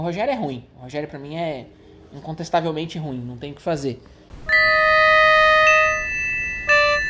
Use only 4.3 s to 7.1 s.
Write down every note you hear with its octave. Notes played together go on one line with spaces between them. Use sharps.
D#5 A6 B6
E7
D5 A6 E7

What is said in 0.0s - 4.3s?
O Rogério é ruim. O Rogério para mim é incontestavelmente ruim, não tem o que fazer.